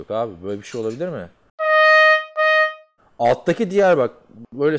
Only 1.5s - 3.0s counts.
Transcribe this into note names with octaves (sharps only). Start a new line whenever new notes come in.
D#5
D#5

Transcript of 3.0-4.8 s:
Alttaki diğer bak böyle